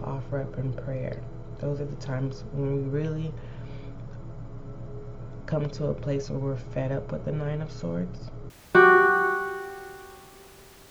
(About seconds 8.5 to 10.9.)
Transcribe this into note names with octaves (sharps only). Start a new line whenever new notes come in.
F#4 G4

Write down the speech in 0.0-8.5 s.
offer up in prayer. Those are the times when we really come to a place where we're fed up with the Nine of Swords,